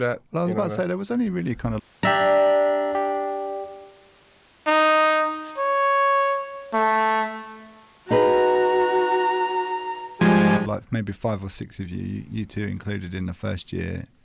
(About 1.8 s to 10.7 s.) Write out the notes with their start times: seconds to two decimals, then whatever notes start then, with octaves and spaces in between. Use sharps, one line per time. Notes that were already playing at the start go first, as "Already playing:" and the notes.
2.03 D4 G4 E5 A#5
2.95 G4
4.67 D#4
5.58 C#5
6.73 A3
8.11 D#4 F#4 G#4 B4 A#5
10.21 G#2 F3 G3 G#3 G#5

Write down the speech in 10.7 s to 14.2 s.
like maybe five or six of you, you, you two included in the first year.